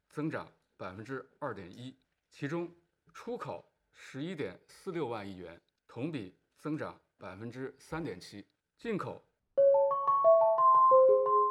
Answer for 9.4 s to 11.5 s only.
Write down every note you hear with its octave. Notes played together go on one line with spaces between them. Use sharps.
C#5
A5
C#6
C#6
E5
A5
C6
C6
C5
G#4
C6